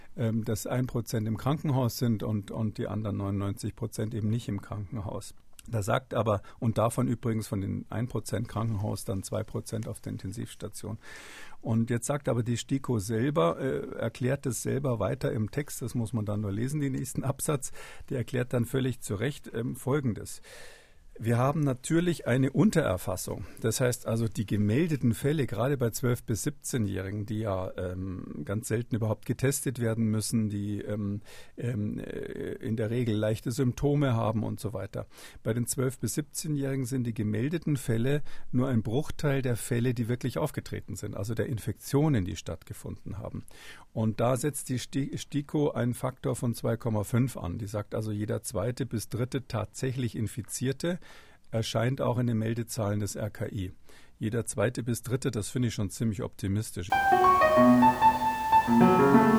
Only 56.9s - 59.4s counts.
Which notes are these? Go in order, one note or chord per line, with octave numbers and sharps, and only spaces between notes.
G5
F#4
C#6
D#5
B2
A5
A5
A5
A#2
F#3
C#3
A3